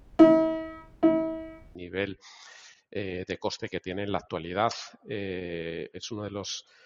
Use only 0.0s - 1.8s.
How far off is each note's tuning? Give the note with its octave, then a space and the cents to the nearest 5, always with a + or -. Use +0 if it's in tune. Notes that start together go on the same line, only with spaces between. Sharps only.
E4 -45
E4 -40